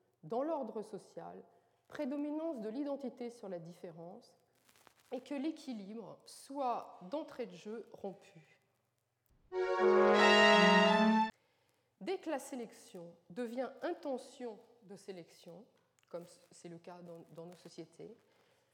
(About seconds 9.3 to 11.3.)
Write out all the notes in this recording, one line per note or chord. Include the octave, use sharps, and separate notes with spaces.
F#4 A#4 C#5
G#3
E5 A#5
F#3
A3 A5